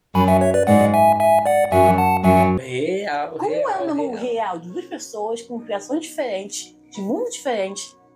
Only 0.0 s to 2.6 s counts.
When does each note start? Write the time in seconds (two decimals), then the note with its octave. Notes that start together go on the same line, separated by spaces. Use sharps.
0.15 F#2 F#3 G#5 B5
0.28 E5 G#5
0.41 C#5 E5
0.54 B4 D5
0.67 G#2 G#3 D5 F#5
0.94 E5 G#5
1.20 E5 G#5
1.46 D5 F#5
1.71 F#2 F#3 E5 G#5
1.98 F#5 A5
2.24 F#2 F#3 E5 G#5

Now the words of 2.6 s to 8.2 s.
real. Como real, é o namoro real. real de duas pessoas com criações diferentes, de mundo diferente,